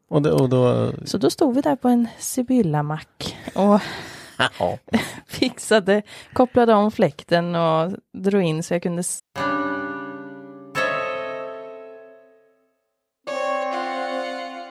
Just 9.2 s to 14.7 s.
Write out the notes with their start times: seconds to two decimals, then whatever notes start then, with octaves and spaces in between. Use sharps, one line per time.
9.36 C#3 G3 D4
10.75 C4 A4 C#5 D#5 E5
13.27 C4 C#5 D5 G#5 C#6
13.72 F4 F#5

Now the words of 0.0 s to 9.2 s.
Och, då, och då, Så då stod vi där på en Sibylla-mack och ja. fixade, kopplade om fläkten och drog in så jag kunde